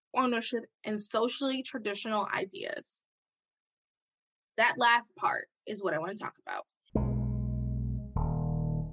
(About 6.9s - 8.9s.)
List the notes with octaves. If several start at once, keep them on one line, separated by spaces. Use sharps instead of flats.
B1 G#3
D#1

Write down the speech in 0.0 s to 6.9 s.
ownership, and socially traditional ideas. That last part is what I want to talk about.